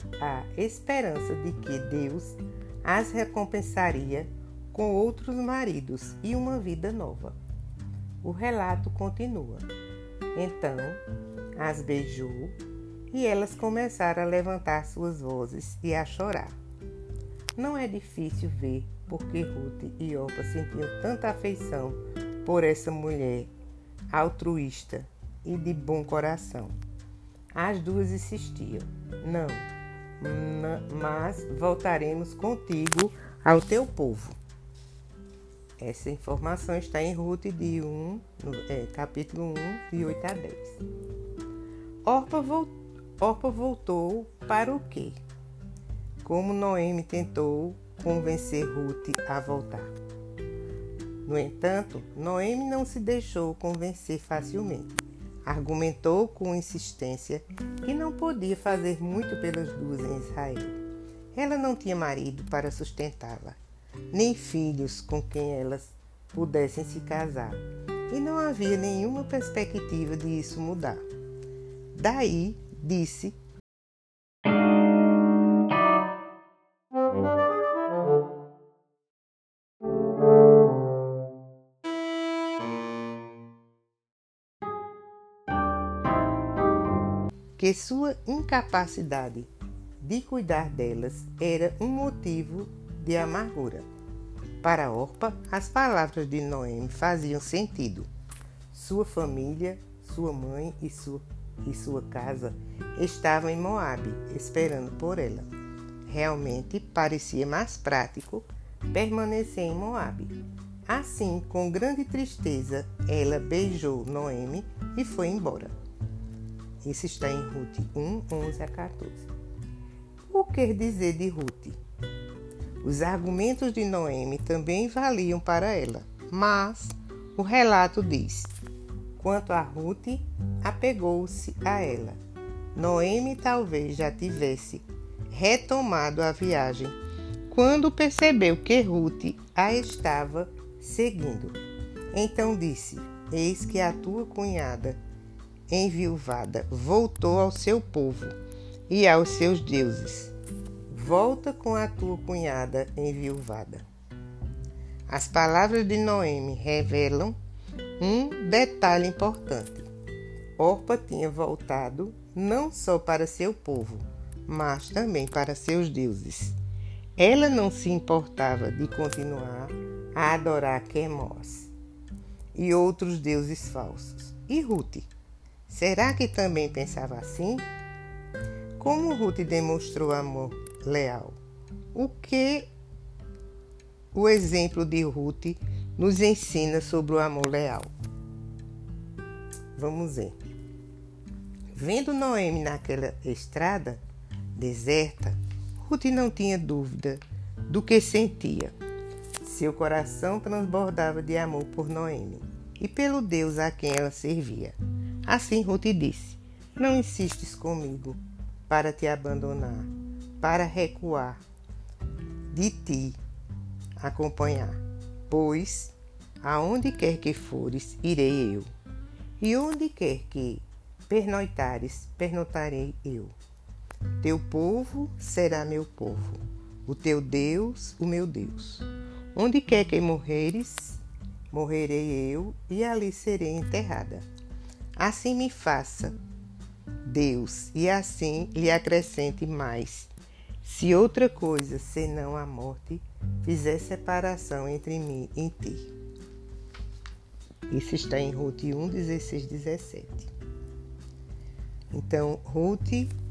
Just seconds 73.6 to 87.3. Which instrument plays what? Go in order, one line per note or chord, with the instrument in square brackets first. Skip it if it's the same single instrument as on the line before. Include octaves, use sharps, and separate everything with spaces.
[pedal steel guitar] G#3 D4 D#4 F#4 F5
F#3 D#4 E4 D5
[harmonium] C4
G2
D4
D5
G#4
D5
E4
F3
D3
[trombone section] A#1 C#3 A3 G4
D3 A3 G#4
C3
[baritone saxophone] E4
A#2
[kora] G#4
[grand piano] D#1 G6 [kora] D4 G5
[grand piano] A1 E6 A6 [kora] C4 D#4 E4
[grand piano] C#2 F#2 [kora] D#4 G4
[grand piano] G1 F4 [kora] C4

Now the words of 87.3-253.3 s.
que sua incapacidade de cuidar delas era um motivo de amargura. Para Orpa, as palavras de Noemi faziam sentido. Sua família, sua mãe e sua, e sua casa estavam em Moabe, esperando por ela. Realmente parecia mais prático permanecer em Moabe. Assim, com grande tristeza, ela beijou Noemi e foi embora. Isso está em Ruth 1, 11 a 14. O que dizer de Ruth? Os argumentos de Noemi também valiam para ela, mas o relato diz: quanto a Ruth, apegou-se a ela. Noemi talvez já tivesse retomado a viagem quando percebeu que Ruth a estava seguindo. Então disse: Eis que a tua cunhada, enviuvada, voltou ao seu povo e aos seus deuses. Volta com a tua cunhada enviuvada. As palavras de Noemi revelam um detalhe importante. Orpa tinha voltado não só para seu povo, mas também para seus deuses. Ela não se importava de continuar a adorar Quemos e outros deuses falsos. E Ruth? Será que também pensava assim? Como Ruth demonstrou amor leal? O que o exemplo de Ruth nos ensina sobre o amor leal? Vamos ver. Vendo Noemi naquela estrada, deserta, Ruth não tinha dúvida do que sentia. Seu coração transbordava de amor por Noemi e pelo Deus a quem ela servia. Assim Ruth disse: Não insistes comigo para te abandonar, para recuar. de ti acompanhar, pois aonde quer que fores, irei eu, e onde quer que pernoitares, pernotarei eu. Teu povo será meu povo, o teu Deus, o meu Deus. Onde quer que morreres, morrerei eu, e ali serei enterrada. Assim me faça, Deus, e assim lhe acrescente mais. Se outra coisa senão a morte fizer separação entre mim e ti. Isso está em Ruth 1, 16, 17. Então, Ruth